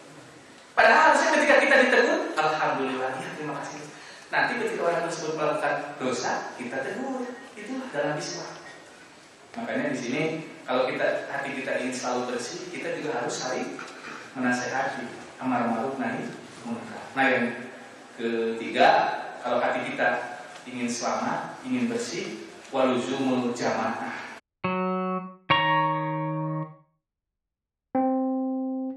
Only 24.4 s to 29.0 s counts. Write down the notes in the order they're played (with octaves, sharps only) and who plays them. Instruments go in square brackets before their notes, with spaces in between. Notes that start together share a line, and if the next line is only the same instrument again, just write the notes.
[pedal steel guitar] F#3
D#3 C#5 A#5 C#6
[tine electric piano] C4